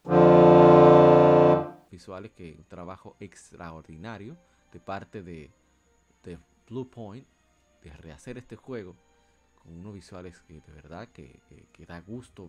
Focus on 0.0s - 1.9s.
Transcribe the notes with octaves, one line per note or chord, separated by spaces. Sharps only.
F2 D3 F3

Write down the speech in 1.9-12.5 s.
visuales que un trabajo extraordinario de parte de, de Blue Point de rehacer este juego con unos visuales que de verdad que, que, da gusto